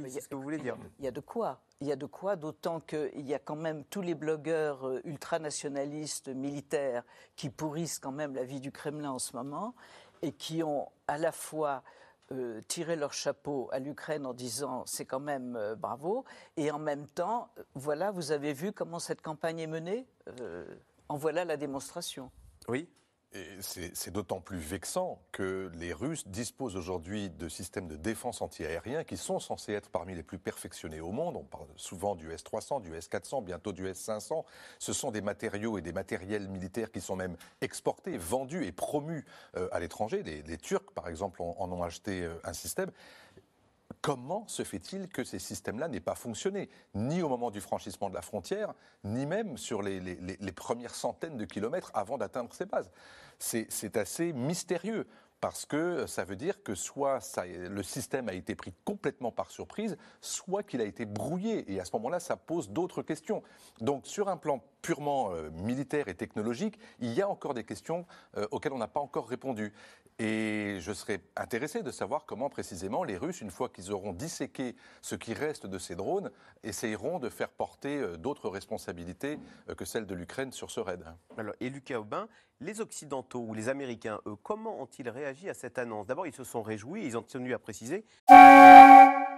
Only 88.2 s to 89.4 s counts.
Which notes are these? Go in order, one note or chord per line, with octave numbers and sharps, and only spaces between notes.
C#4 F#5 G5